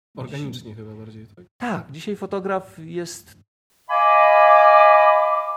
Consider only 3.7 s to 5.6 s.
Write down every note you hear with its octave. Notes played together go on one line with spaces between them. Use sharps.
D#5 F5 G#5 B5 D6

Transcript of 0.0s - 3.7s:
Organicznie chyba bardziej, tak? Tak, dzisiaj fotograf jest